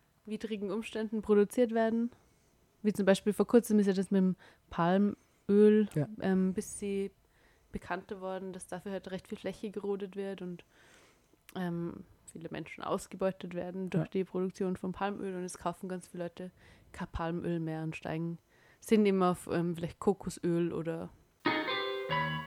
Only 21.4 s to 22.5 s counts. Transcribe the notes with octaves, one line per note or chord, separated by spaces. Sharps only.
D#4 F4 F#4 G#4 A4 D#5
G4 B4 C5
D#2 C#5 B5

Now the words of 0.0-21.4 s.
widrigen Umständen produziert werden, wie zum Beispiel vor kurzem ist ja das mit dem Palmöl, ja. ähm, bis sie bekannter worden, dass dafür halt recht viel Fläche gerodet wird und ähm, viele Menschen ausgebeutet werden durch ja. die Produktion von Palmöl und es kaufen ganz viele Leute kein Palmöl mehr und steigen, sind immer auf ähm, vielleicht Kokosöl oder